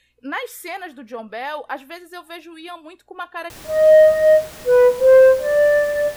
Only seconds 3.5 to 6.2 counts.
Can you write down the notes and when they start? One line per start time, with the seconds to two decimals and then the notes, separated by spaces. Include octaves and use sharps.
3.66 D#5
4.65 B4
4.99 C5
5.42 D5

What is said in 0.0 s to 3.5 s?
Nas cenas do John Bell, às vezes eu vejo o Ian muito com uma cara